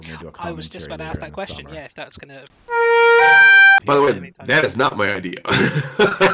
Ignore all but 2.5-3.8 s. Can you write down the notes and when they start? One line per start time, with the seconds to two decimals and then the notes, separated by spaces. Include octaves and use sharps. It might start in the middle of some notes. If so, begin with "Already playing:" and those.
2.71 A#4
3.20 G5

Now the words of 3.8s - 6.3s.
By the way, that is not my idea.